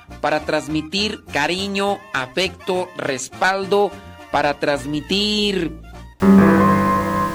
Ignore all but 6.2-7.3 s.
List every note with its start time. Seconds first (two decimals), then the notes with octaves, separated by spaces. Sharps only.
6.22 F#2 G3
6.38 G1 E3
6.57 G1 E3 C6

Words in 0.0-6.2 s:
para transmitir cariño, afecto, respaldo, para transmitir